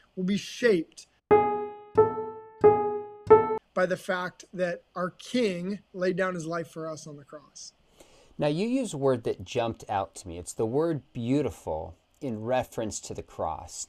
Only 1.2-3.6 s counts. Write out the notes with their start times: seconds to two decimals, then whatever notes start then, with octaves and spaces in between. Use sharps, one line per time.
1.31 G#4
1.98 A4
2.64 G#4
3.30 A4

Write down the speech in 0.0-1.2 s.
will be shaped